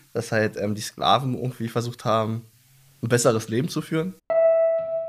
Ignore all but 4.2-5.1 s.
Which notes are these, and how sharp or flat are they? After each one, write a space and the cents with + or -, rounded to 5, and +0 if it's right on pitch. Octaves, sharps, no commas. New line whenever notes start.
E5 -5